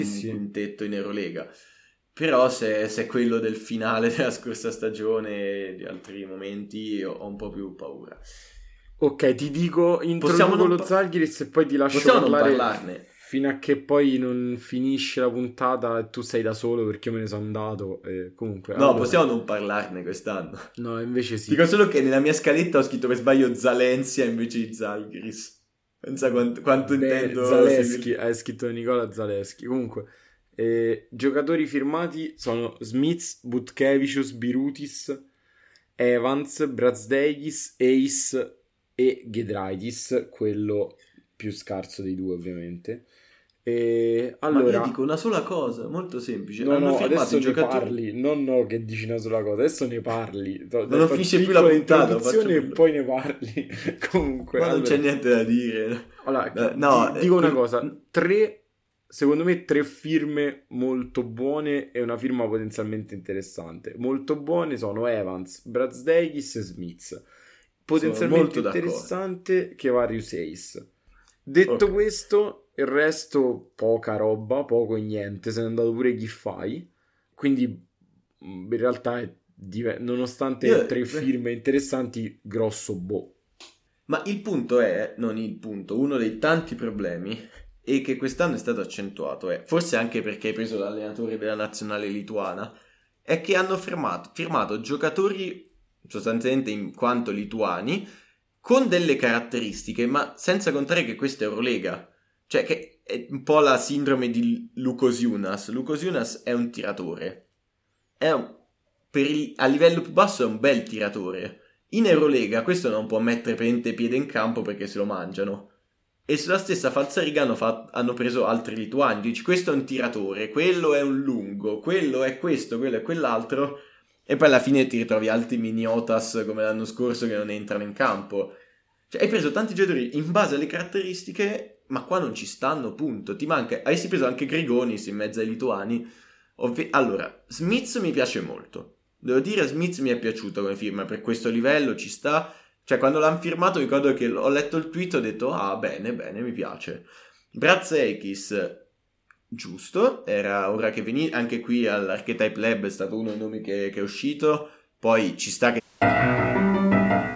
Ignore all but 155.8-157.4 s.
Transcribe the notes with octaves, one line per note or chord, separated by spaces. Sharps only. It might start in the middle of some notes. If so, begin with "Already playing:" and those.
B1 F5
E5
F5
B2
B1 E5
G3
G3 D5
B1 E5
B1 F5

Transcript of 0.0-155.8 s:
sì. quintetto in Eurolega. Però se, se è quello del finale della scorsa stagione e di altri momenti ho un po' più paura. Ok, ti dico, introduco non lo Zalgiris e poi ti lascio Possiamo parlare parlarne? fino a che poi non finisce la puntata e tu sei da solo perché io me ne sono andato. e comunque, No, allora- possiamo non parlarne quest'anno. No, invece sì. Dico solo che nella mia scaletta ho scritto per sbaglio Zalenzia invece di Zalgiris. Pensa quanto, quanto Beh, intendo... Zaleschi, hai scritto Nicola Zaleschi. Comunque, eh, giocatori firmati sono Smith, Butkevicius, Birutis Evans, Brazdeikis, Ace e Gedraitis, quello più scarso dei due ovviamente. E allora, Ma io dico una sola cosa, molto semplice. no, Hanno no, adesso ne giocatori. parli, non no che dici una sola cosa, adesso ne parli. Non fa- finisce più la puntata, e poi ne parli. Comunque, Ma non allora- c'è niente da dire. Allora, Eh, no, ti- eh, dico una cosa, tre, secondo me tre firme molto buone e una firma potenzialmente interessante. Molto buone sono Evans, Brazdeikis e Smith. Potenzialmente interessante Kevarius Ace. Detto Ok. questo, il resto poca roba, poco e niente, se n'è andato pure Giffai. Quindi mh, in realtà è dive- nonostante Io- tre firme interessanti, grosso boh. Ma il punto è, non il punto, uno dei tanti problemi e che quest'anno è stato accentuato è, forse anche perché hai preso l'allenatore della nazionale lituana, è che hanno firmato, firmato giocatori sostanzialmente in quanto lituani con delle caratteristiche, ma senza contare che questa è Eurolega. Cioè che è un po' la sindrome di Lukosiunas. Lukosiunas è un tiratore. È un- il- a livello più basso è un bel tiratore. In Eurolega questo non può mettere praticamente piede in campo perché se lo mangiano. E sulla stessa falsariga hanno, fa- hanno preso altri lituani. Dici, questo è un tiratore, quello è un lungo, quello è questo, quello è quell'altro. E poi alla fine ti ritrovi altri miniotas come l'anno scorso che non entrano in campo. Cioè, hai preso tanti giocatori in base alle caratteristiche, ma qua non ci stanno, punto. Ti manca. Avessi preso anche Grigonis in mezzo ai lituani. Ovvi- allora, Smith mi piace molto. Devo dire, Smith mi è piaciuto come firma per questo livello, ci sta. Cioè, quando l'hanno firmato, ricordo che ho letto il tweet e ho detto, ah, bene, bene, mi piace. Brazzeikis, giusto, era ora che veni, anche qui all'Archetype Lab è stato uno dei nomi che, che è uscito. Poi ci sta che